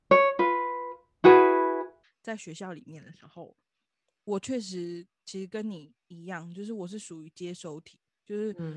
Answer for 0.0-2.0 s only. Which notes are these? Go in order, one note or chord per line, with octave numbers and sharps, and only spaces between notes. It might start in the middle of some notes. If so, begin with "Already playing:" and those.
C#5
F4 B4
E4 F#4 G#4 B4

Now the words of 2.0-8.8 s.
在学校里面的时候，我确实其实跟你一样，就是我是属于接收体，就是